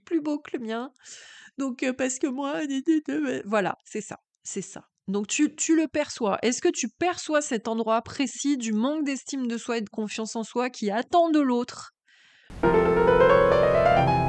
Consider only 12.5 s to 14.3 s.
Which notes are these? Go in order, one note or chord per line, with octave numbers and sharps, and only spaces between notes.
C2 C3 F3 A#4
A4
A4
A#4
B4
C5
C#5
D5
D#5
E5
F5
F2 C3 E3 G5
G#5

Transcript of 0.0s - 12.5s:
plus beau que le mien. Donc, parce que moi, voilà, c'est ça, c'est ça. Donc tu, le perçois. Est-ce que tu perçois cet endroit précis du manque d'estime de soi et de confiance en soi qui attend de l'autre?